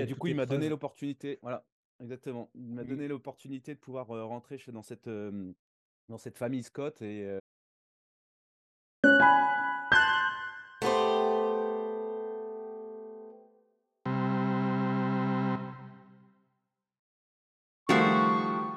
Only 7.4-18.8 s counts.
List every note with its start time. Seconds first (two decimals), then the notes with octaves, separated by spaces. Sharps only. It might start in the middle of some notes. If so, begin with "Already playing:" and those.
9.04 C#4 F#6
9.20 G#5 B5
9.92 A5 C6 F#6 G6
10.82 A3 B3 G4 C5
14.06 C3 G3
17.89 D#3 F3 G3 A3 F#4 C5 C#6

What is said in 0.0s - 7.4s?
Et du coup, il m'a donné l'opportunité. Voilà, exactement. Il m'a donné l'opportunité de pouvoir rentrer chez, dans, cette, dans cette famille Scott et